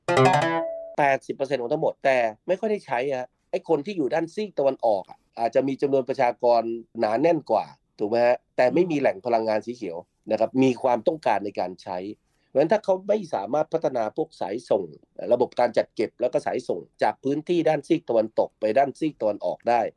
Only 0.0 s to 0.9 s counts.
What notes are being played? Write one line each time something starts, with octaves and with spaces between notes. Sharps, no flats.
F3
C3
F#3
D3
E3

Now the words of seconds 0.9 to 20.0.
80%ของทั้งหมดแต่ ไม่ค่อยได้ใช้อะ ไอ้คนที่อยู่ด้านซีกตะวันออกอะอาจจะมีจำนวนประชากรหนาแน่นกว่าถูกไหมฮะแต่ไม่มีแหล่งพลังงานสีเขียวนะครับมีความต้องการในการใช้เพราะฉะนั้นถ้าเขาไม่สามารถพัฒนาพวกสายส่งระบบการจัดเก็บแล้วก็สายส่ง จากพื้นที่ด้านซีกตะวันตกไปด้านซีกตะวันออกได้